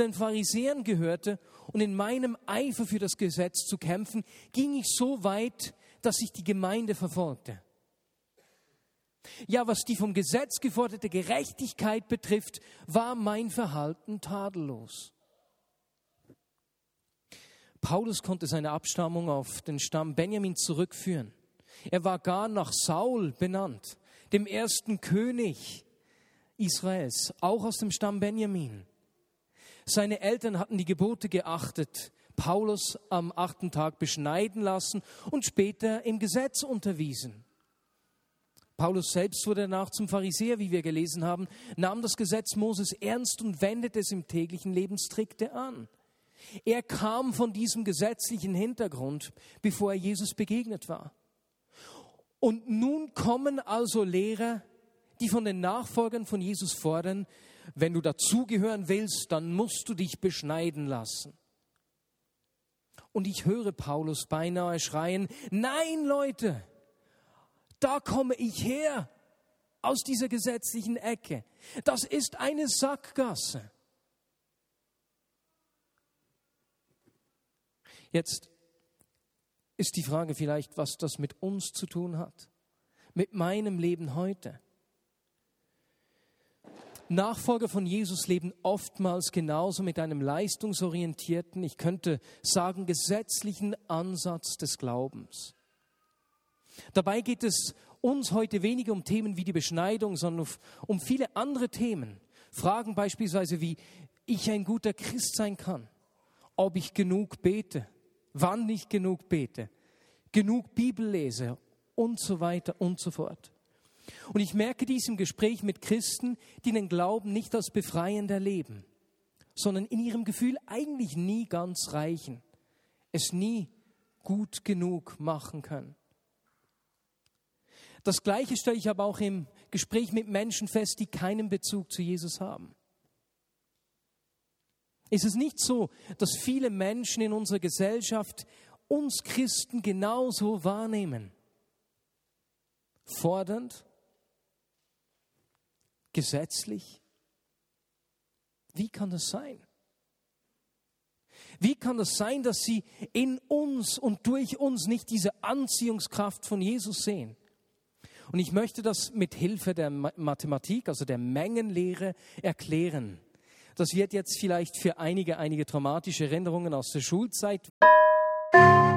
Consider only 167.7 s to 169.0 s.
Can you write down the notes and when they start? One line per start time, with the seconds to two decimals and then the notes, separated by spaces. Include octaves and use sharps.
167.82 D#5 B5 G#6
168.54 G#2 C#3 F#4 F5 C6 A6